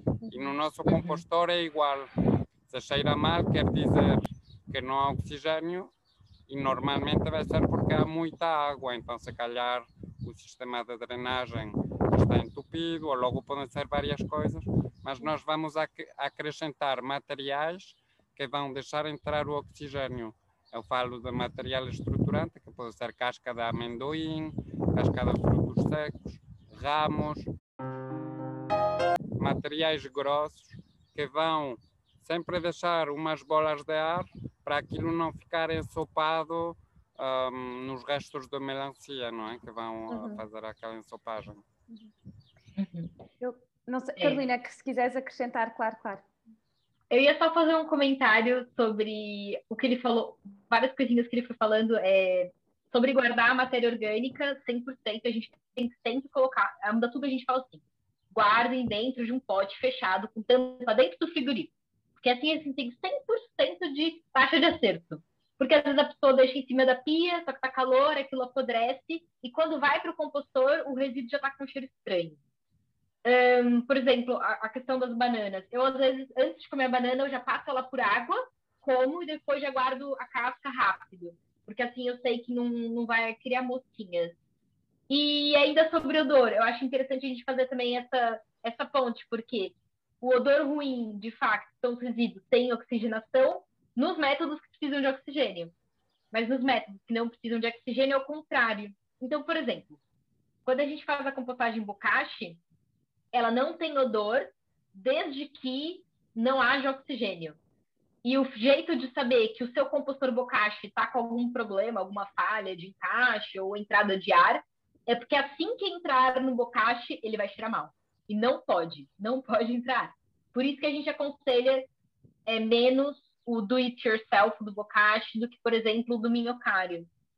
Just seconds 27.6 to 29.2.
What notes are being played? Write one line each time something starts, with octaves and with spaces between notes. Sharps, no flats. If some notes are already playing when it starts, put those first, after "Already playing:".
C3
D#3
C3
F2 D#5 G#5
F3 C5 F5